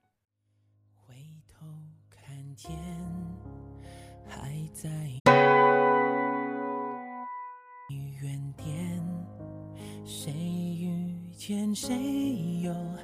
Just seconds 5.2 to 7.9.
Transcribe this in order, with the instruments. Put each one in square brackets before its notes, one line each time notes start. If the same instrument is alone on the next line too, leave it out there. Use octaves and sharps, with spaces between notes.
[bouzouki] C#3 [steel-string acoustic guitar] B3 C#5 G5 [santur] B4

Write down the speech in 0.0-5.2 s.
回头看见，还在